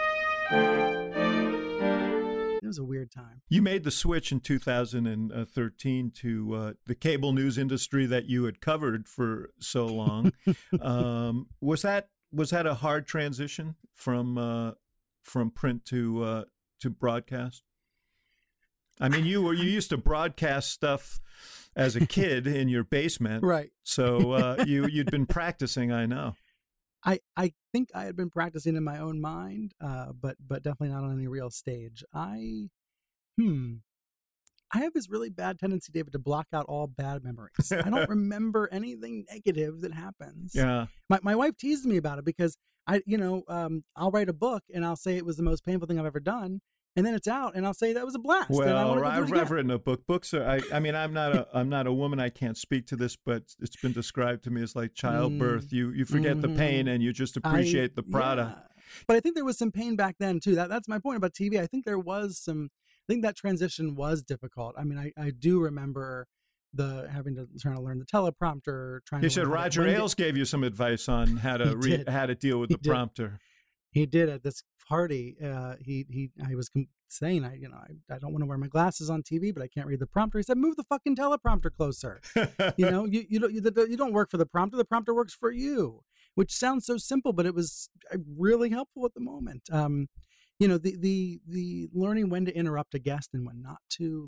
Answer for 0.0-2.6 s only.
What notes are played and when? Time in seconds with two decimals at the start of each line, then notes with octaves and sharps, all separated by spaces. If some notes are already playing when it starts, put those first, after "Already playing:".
Already playing: D#5
0.50 D3 F3 A3 G5
1.15 F3 A3 D#4 D5
1.48 A#4
1.80 G3 A#3 D4
2.12 A4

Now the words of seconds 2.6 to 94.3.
It was a weird time. You made the switch in 2013 to uh, the cable news industry that you had covered for so long. um, was that was that a hard transition from uh, from print to uh, to broadcast? I mean, you were you used to broadcast stuff as a kid in your basement, Right. so uh, you you'd been practicing. I know. I, I think I had been practicing in my own mind, uh, but but definitely not on any real stage. I hmm. I have this really bad tendency, David, to block out all bad memories. I don't remember anything negative that happens. Yeah. My my wife teases me about it because I, you know, um, I'll write a book and I'll say it was the most painful thing I've ever done, and then it's out and I'll say that was a blast. and I Well, wanna go do it I've, again. Written a book. Books are. I, I mean, I'm not a. I'm not a woman. I can't speak to this, but it's been described to me as like childbirth. You you forget the pain Mhm. and you just I- appreciate the product. yeah. But I think there was some pain back then too. That that's my point about TV. I think there was some. I think that transition was difficult. I mean, I, I do remember the having to trying to learn the teleprompter. Trying. You to said learn how to- Roger Ailes gave you some advice on how to re, how to deal with He the did. prompter. he did at this party. Uh, he he I was saying I you know I, I don't want to wear my glasses on TV, but I can't read the prompter. He said, "Move the fucking teleprompter closer." you know, you you don't you, the- you don't work for the prompter. The prompter works for you, which sounds so simple, but it was uh, really helpful at the moment. Um, you know, the the the learning when to interrupt a guest and when not to,